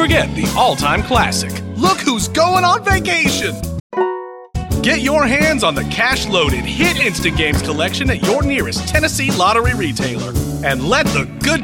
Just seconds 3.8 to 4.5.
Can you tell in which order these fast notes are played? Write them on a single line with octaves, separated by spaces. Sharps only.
B4 F#4 A#5